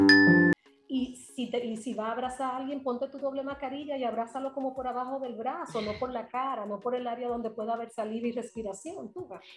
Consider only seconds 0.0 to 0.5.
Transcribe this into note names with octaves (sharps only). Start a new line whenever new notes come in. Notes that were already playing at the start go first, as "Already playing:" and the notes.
Already playing: G2
A6
F3